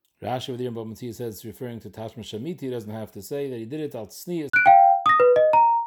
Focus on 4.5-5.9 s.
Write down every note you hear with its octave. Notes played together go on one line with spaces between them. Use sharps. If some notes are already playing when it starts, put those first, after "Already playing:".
F#6 D7
F5 G5
D#6 A#6
B4
D#5
A#5